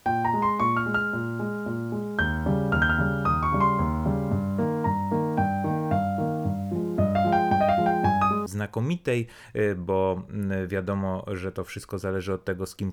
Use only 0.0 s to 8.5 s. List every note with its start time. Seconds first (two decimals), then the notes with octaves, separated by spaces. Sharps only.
0.06 A#2 G5
0.25 A#5
0.33 G#3
0.42 C6
0.59 A#2 C#6
0.77 F6
0.86 G#3
0.94 F6
1.13 A#2
1.39 G#3
1.66 A#2
1.92 G#3
2.19 D#2 G6
2.46 C#3 G3
2.72 D#2 F6
2.82 G6
2.90 F6
2.98 C#3 G3
3.25 D#2 D#6
3.43 C#6
3.52 C#3 G3
3.60 C6
3.79 D#2
4.05 C#3 G3
4.31 G2
4.58 D#3 A#3
4.84 G2 A#5
5.11 D#3 A#3
5.37 G2 G5
5.64 D#3 A#3
5.91 G2 F5
6.18 D#3 A#3
6.45 G2
6.71 F3 G#3
6.98 G2 D#5
7.15 F5
7.24 F3 G#3
7.32 G5
7.51 G2 G5
7.61 D#5
7.69 F5
7.78 F3 G#3
7.86 G5
8.03 G2 G#5
8.21 D#6
8.30 G#3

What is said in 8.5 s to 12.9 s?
znakomitej, e, bo mm, wiadomo, że to wszystko zależy od tego, z kim